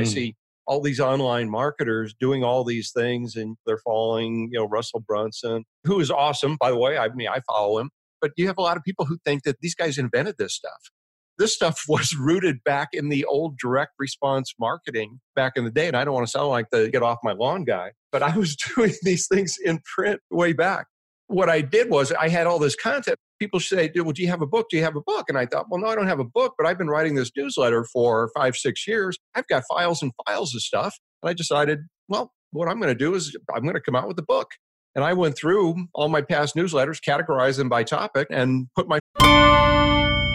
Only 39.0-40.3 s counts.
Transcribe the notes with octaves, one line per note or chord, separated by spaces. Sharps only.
F#1 B1 D4 C6 D6 C#7 G7